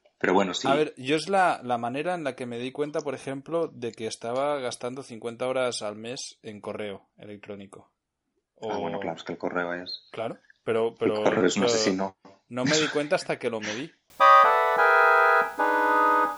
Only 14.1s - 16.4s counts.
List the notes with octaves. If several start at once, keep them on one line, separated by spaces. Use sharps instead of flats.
C#5 D#5 G5 B5 D6 D#6
A4 B4 D5 E5 F#5
G#4 A#4 B4 E5 G5 G#5
D4 D#4 G#4 B4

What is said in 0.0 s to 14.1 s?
Pero bueno, sí. A ver, yo es la, la, manera en la que me di cuenta, por ejemplo, de que estaba gastando 50 horas al mes en correo electrónico. Ah, bueno, claro, es que el correo es. Claro, pero. pero el correo es un asesino. No me di cuenta hasta que lo medí.